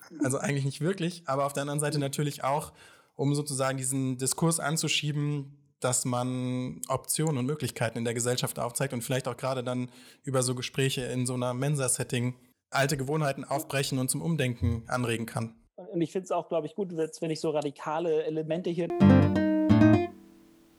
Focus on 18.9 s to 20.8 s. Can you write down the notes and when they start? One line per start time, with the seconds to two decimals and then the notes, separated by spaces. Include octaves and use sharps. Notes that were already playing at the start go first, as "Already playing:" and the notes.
Already playing: F4
19.00 G2 D3
19.09 C4
19.22 D4
19.35 D#4
19.69 A2 D4
19.81 D#4
19.93 F4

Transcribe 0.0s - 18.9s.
also eigentlich nicht wirklich, aber auf der anderen Seite natürlich auch, um sozusagen diesen Diskurs anzuschieben, dass man Optionen und Möglichkeiten in der Gesellschaft aufzeigt und vielleicht auch gerade dann über so Gespräche in so einer Mensa-Setting alte Gewohnheiten aufbrechen und zum Umdenken anregen kann. Und ich finde es auch, glaube ich, gut, wenn ich so radikale Elemente hier in